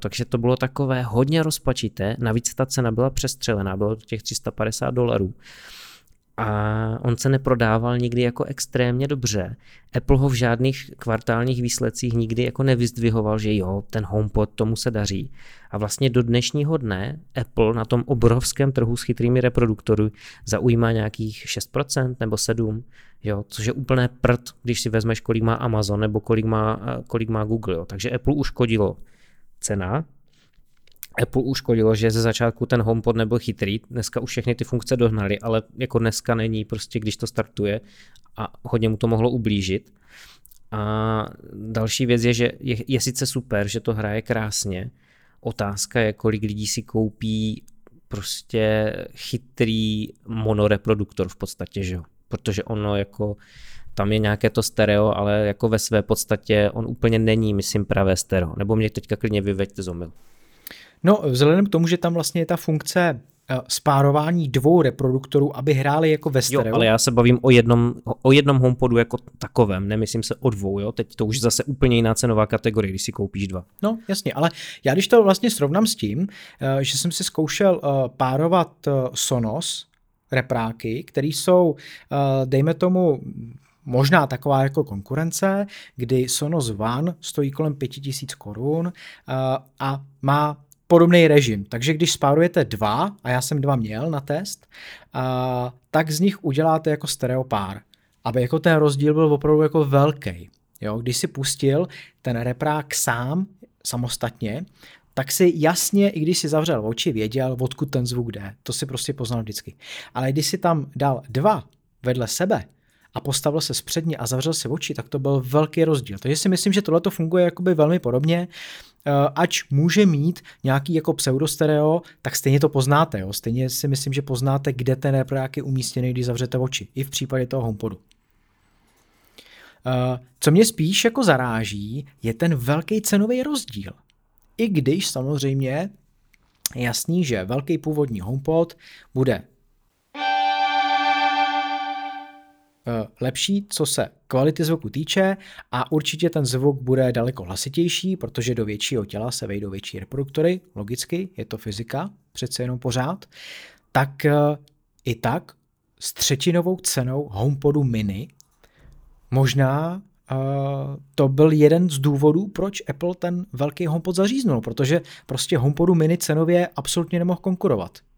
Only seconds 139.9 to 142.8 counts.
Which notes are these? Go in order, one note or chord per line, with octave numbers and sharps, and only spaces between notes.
D4 G5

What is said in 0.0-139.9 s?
takže to bylo takové hodně rozpačité, navíc ta cena byla přestřelená, bylo to těch 350 dolarů a on se neprodával nikdy jako extrémně dobře. Apple ho v žádných kvartálních výsledcích nikdy jako nevyzdvihoval, že jo, ten HomePod tomu se daří. A vlastně do dnešního dne Apple na tom obrovském trhu s chytrými reproduktory zaujímá nějakých 6% nebo 7%, jo, což je úplné prd, když si vezmeš, kolik má Amazon nebo kolik má, kolik má Google. Jo. Takže Apple uškodilo cena, Apple uškodilo, že ze začátku ten HomePod nebyl chytrý, dneska už všechny ty funkce dohnali, ale jako dneska není prostě, když to startuje a hodně mu to mohlo ublížit. A další věc je, že je, je sice super, že to hraje krásně, otázka je, kolik lidí si koupí prostě chytrý monoreproduktor v podstatě, že jo? Protože ono jako tam je nějaké to stereo, ale jako ve své podstatě on úplně není, myslím, pravé stereo. Nebo mě teďka klidně vyveďte z omyl. No, vzhledem k tomu, že tam vlastně je ta funkce eh, spárování dvou reproduktorů, aby hráli jako ve stereo. Jo, ale já se bavím o jednom, o jednom HomePodu jako takovém, nemyslím se o dvou, jo, teď to už zase úplně jiná cenová kategorie, když si koupíš dva. No, jasně, ale já když to vlastně srovnám s tím, eh, že jsem si zkoušel eh, párovat Sonos repráky, které jsou, dejme tomu, možná taková jako konkurence, kdy Sonos One stojí kolem 5000 korun a má podobný režim. Takže když spárujete dva, a já jsem dva měl na test, a, tak z nich uděláte jako stereo pár, aby jako ten rozdíl byl opravdu jako velký. Jo, když si pustil ten reprák sám, samostatně, tak si jasně, i když si zavřel oči, věděl, odkud ten zvuk jde. To si prostě poznal vždycky. Ale když si tam dal dva vedle sebe a postavil se zpředně a zavřel si oči, tak to byl velký rozdíl. Takže si myslím, že tohle to funguje jakoby velmi podobně. Eh, ač může mít nějaký jako pseudostereo, tak stejně to poznáte. Jo? Stejně si myslím, že poznáte, kde ten reprák je umístěný, když zavřete oči. I v případě toho HomePodu. co mě spíš jako zaráží, je ten velký cenový rozdíl. I když samozřejmě je jasný, že velký původní HomePod bude Eh,